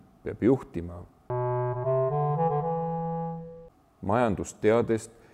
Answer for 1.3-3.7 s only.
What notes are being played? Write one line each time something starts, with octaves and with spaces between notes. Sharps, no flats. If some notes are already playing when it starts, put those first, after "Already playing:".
Already playing: B2
B2
C3
D3
E3
D3
E3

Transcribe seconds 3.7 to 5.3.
majandust teades,